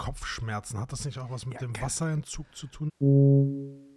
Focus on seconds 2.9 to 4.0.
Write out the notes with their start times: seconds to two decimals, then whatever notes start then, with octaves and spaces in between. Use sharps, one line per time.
3.01 C#3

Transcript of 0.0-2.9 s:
Kopfschmerzen? Hat das nicht auch was mit Ja, dem Wasserentzug zu tun